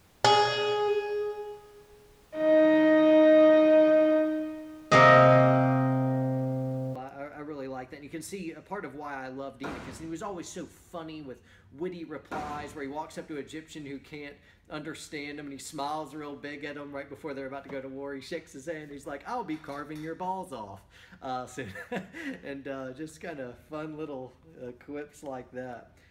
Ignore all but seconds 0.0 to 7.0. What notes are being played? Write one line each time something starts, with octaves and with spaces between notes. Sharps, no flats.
G#4
D#4 D#5
C3 A#3 D#5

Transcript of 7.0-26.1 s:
I, I, really like that. And you can see a part of why I love Dina because he was always so funny with witty replies where he walks up to an Egyptian who can't understand him and he smiles real big at him right before they're about to go to war. He shakes his hand. He's like, I'll be carving your balls off. Uh, so, and uh, just kind of fun little uh, quips like that.